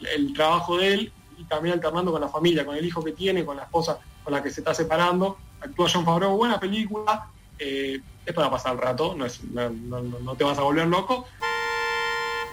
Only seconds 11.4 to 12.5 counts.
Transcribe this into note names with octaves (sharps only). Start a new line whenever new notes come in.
A#4 A5 C6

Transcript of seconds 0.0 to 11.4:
el trabajo de él y también alternando con la familia, con el hijo que tiene, con la esposa con la que se está separando. Actúa John Favreau, buena película, eh, es para pasar el rato, no, es, no, no- no te vas a volver loco,